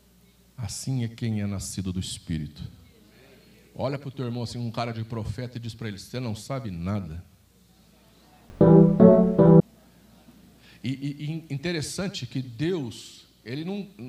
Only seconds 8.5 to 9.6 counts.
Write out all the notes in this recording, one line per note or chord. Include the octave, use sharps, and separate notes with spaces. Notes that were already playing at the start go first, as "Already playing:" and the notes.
E3 G3
F#3 A3
E3 G3